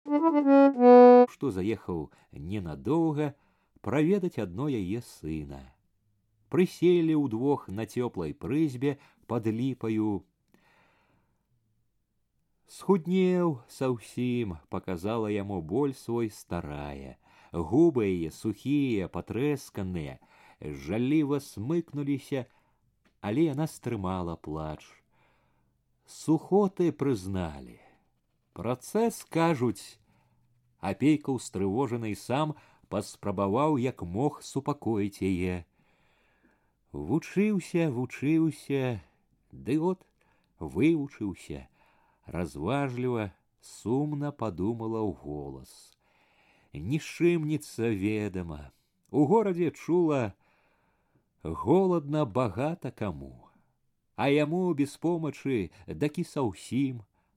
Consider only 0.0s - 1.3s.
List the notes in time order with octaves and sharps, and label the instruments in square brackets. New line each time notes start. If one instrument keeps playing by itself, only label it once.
[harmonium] D4
E4
D4
C#4
B3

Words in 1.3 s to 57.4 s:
што заехаў ненадоўга праведаць адно яе сына. Прыселі ўдвох на цёплай прызьбе пад ліпаю Схуднеў саўсім показала яму боль свой старая, губы яе сухія, патрэсканыя, жаліва смыкнуліся, але яна стрымала плач. Сухоты прызналі. Працэс кажуць, апейка ўстрывожаны сам паспрабаваў як мог супакоіць яе. Вучыўся, вучыўся, ды от вывучыўся, разважліва, сумна падумала ў голас. Нішымніца ведама, у горадзе чула голодна багата каму, а яму без помачы дакі саўсім,